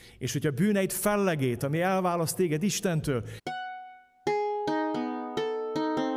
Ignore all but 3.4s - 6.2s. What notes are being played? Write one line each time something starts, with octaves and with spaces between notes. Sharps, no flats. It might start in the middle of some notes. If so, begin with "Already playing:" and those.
F#5
G#4
D#4
B3
A4
D#4
C4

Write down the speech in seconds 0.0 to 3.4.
És hogyha bűneid fellegét, ami elválaszt téged Istentől,